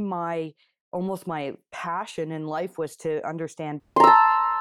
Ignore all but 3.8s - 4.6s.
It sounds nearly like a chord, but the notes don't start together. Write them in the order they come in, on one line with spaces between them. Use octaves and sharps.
C6 A#5 E6 A5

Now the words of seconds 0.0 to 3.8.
my almost my passion in life was to understand